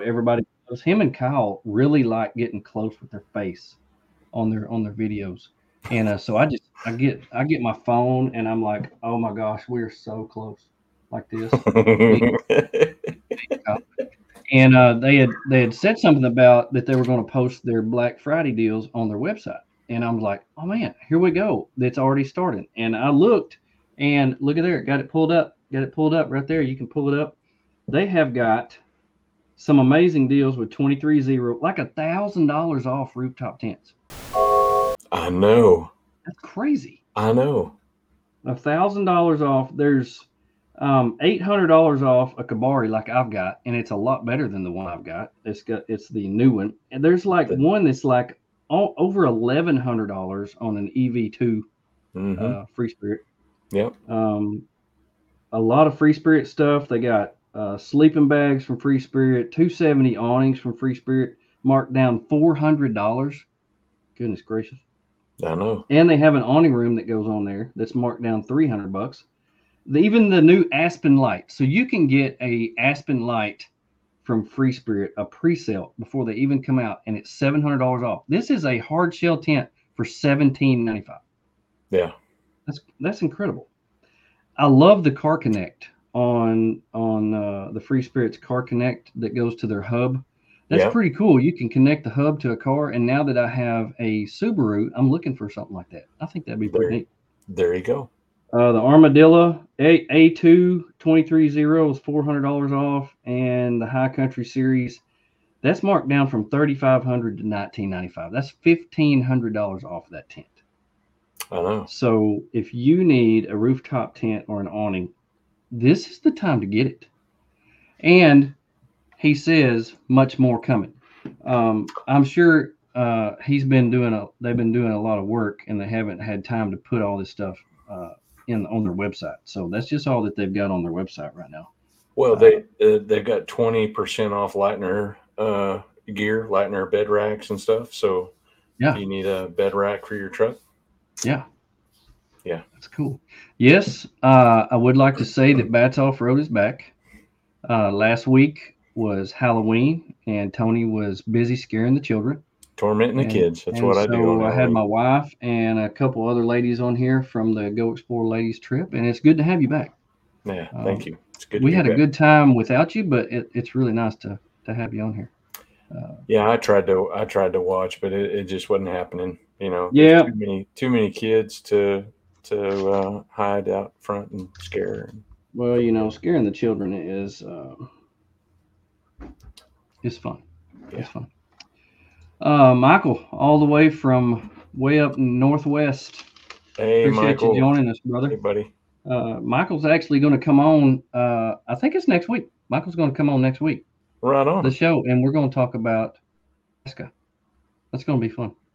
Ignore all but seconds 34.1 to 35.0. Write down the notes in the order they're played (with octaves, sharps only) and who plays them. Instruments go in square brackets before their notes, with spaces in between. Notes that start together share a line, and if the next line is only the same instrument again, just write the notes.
[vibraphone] G#4 A#4 C5 E5 F#5 C#6